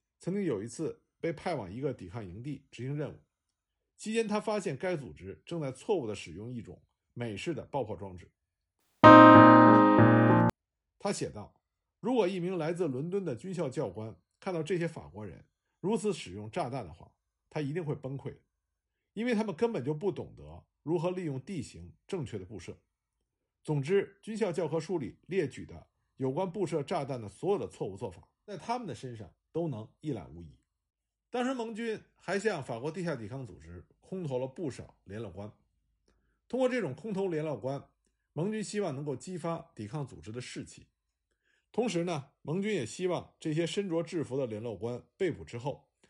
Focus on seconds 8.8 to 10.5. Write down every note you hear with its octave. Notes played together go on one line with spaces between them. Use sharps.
A#2 C4 D#4
A#2
G#3
A#2
F3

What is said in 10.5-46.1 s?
他写道：“如果一名来自伦敦的军校教官看到这些法国人如此使用炸弹的话，他一定会崩溃，因为他们根本就不懂得如何利用地形正确的布设。总之，军校教科书里列举的有关布设炸弹的所有的错误做法，在他们的身上。”都能一览无遗。当时盟军还向法国地下抵抗组织空投了不少联络官。通过这种空投联络官，盟军希望能够激发抵抗组织的士气。同时呢，盟军也希望这些身着制服的联络官被捕之后，